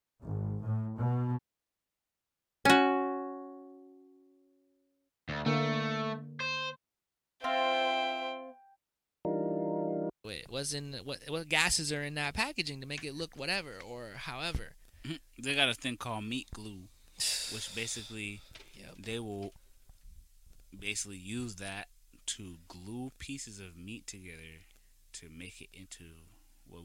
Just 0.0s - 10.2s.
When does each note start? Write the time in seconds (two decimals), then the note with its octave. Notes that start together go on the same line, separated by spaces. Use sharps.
0.21 G#1
0.62 A2
0.97 B2
2.65 C#4 F#4
5.29 D2
5.46 D3 A3 A#3
6.40 C5
7.44 C4 F4 C5 E5 G5
9.25 E3 G3 D4 D#4 F4 A#4